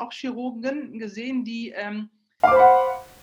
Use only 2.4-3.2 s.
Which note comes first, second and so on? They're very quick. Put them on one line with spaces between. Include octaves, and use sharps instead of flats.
F5 D6 C5 B5 F#5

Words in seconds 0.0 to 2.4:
auch Chirurgen gesehen, die ähm,